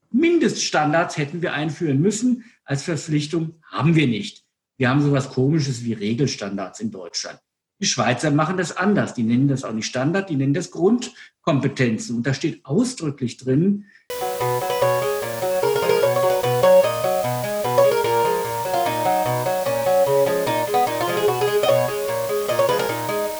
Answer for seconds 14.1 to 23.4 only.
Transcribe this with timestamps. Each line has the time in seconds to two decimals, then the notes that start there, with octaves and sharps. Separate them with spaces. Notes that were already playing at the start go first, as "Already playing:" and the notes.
Already playing: B4
14.21 F#3
14.41 B2
14.61 F#3
14.70 B4
14.82 B2 C#5
15.02 G#3
15.22 A#2
15.42 F#3
15.62 C#3 A#4
15.76 A#4
15.82 F3 G#3
15.89 A#4
16.02 B2 C#5
16.16 C#5
16.23 F#3
16.30 B4
16.43 B2 B4
16.63 F#3 C#5
16.83 A#2 D#5
17.04 F#3
17.24 B2
17.44 G#3
17.64 B2 B4
17.78 C#5
17.84 G#3
17.91 A#4
18.04 A#2 A#4
18.25 F3 G#3
18.45 A#2
18.65 F#3
18.73 F4
18.85 A#2 D#4
19.05 F#3
19.26 B2
19.46 F#3
19.66 A#2 C#4
19.86 F#3
20.06 C#3
20.26 F3 G#3
20.46 A#2 D#4
20.67 G#3
20.74 B3
20.87 A#2 D#4
21.01 F4
21.07 F3 G#3
21.17 G#4
21.28 B2 F#4
21.41 G#4
21.47 G#3
21.63 D#5
21.68 B2 C#5
21.88 G#3
22.08 A#2
22.29 G#3
22.48 A#2 D#5
22.59 C#5
22.69 F3 G#3 B4
22.79 A#4
22.89 A#2 D#4
23.09 G#3